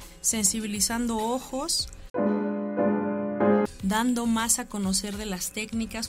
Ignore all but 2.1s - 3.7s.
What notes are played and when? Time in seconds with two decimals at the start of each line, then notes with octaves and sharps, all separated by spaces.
2.14 G#3 D4 F4 B4
2.77 G#3 D4 F4 B4
3.40 G#3 D4 F4 G#4 C5